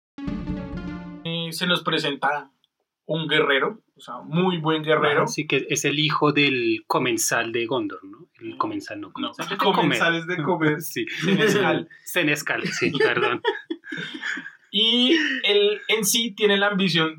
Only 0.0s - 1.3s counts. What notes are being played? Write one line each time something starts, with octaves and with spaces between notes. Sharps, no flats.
C#4
D3 D4
F3
D3 D4
C#4
F3 F4
D4